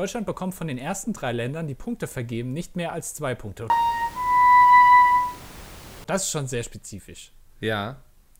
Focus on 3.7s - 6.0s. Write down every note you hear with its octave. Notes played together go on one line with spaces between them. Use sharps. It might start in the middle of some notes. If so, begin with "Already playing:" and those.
Already playing: A#5
B5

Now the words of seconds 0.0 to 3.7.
Deutschland bekommt von den ersten drei Ländern, die Punkte vergeben, nicht mehr als zwei Punkte.